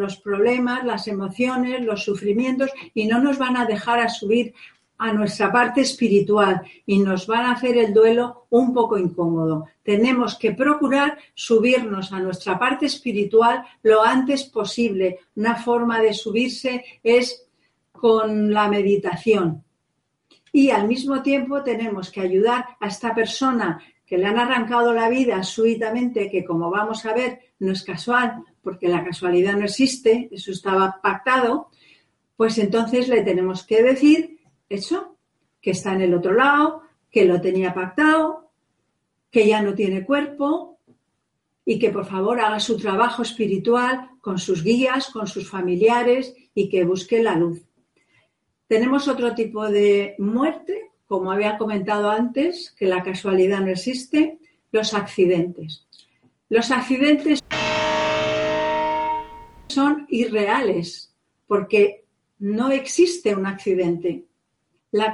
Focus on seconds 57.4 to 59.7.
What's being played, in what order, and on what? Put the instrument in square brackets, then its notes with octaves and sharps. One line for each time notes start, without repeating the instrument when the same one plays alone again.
[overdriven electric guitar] D#4 A4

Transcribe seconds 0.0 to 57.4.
los problemas, las emociones, los sufrimientos y no nos van a dejar a subir a nuestra parte espiritual y nos van a hacer el duelo un poco incómodo. Tenemos que procurar subirnos a nuestra parte espiritual lo antes posible. Una forma de subirse es con la meditación. Y al mismo tiempo tenemos que ayudar a esta persona que le han arrancado la vida súbitamente, que como vamos a ver no es casual, porque la casualidad no existe, eso estaba pactado, pues entonces le tenemos que decir eso, que está en el otro lado, que lo tenía pactado, que ya no tiene cuerpo y que por favor haga su trabajo espiritual con sus guías, con sus familiares y que busque la luz. Tenemos otro tipo de muerte, como había comentado antes, que la casualidad no existe, los accidentes. Los accidentes